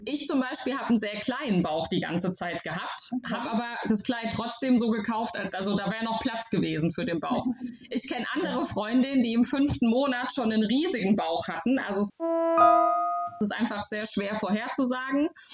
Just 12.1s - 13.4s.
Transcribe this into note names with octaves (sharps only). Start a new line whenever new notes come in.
E4
F5 D#6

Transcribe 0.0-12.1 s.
ich zum Beispiel habe einen sehr kleinen Bauch die ganze Zeit gehabt, habe aber das Kleid trotzdem so gekauft, also da wäre noch Platz gewesen für den Bauch. Ich kenne andere Freundinnen, die im fünften Monat schon einen riesigen Bauch hatten, also es